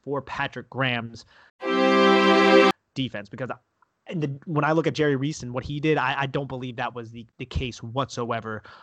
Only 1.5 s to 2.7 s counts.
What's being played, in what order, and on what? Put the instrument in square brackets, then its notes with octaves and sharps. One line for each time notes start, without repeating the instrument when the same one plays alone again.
[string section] G3 C4 E4 G4 C5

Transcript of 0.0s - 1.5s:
for patrick graham's